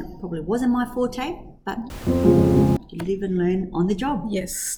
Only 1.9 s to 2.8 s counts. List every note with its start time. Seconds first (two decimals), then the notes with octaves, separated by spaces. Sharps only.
2.07 F2 C4
2.23 C#3 F3 G#3
2.38 F2
2.55 C#3 F3 G#3